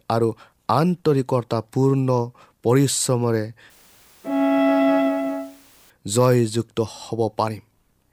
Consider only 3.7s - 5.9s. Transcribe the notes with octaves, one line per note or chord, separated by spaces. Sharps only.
C#4 E5